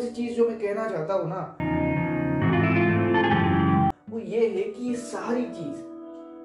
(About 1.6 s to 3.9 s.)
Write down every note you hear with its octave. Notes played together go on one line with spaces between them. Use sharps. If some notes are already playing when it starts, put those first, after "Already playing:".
Already playing: E2 C#3 F3 D#4
E2 C#3 F3
G#2 E3 A3 C4 F#4
F4
E4
F4
G#2 E3 A3 C4
A4
G#4
F#2 C#3 E3 G#3 G4